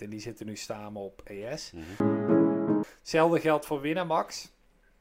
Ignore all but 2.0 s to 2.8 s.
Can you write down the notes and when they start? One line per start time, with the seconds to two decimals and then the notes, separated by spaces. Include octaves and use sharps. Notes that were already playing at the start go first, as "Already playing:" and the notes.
Already playing: A2 G#3 C#4 G#4
2.28 E3 G#3 C#4 E4
2.67 D#3 G#3 D#4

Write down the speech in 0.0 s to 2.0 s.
En die zitten nu samen op ES. Mhm.